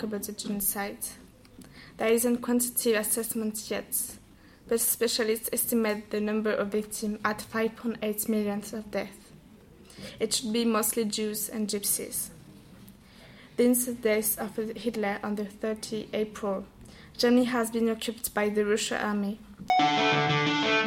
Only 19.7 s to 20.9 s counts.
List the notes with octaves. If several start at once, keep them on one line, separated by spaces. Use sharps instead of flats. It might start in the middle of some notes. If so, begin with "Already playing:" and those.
Already playing: F#5
D4
A3
D3
D3
D4
A3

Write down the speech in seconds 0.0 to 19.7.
about the genocide. There isn't quantitative assessment yet, but specialists estimate the number of victims at 5.8 million of deaths. It should be mostly Jews and Gypsies. Since the death of Hitler on the 30 April, Germany has been occupied by the Russian army.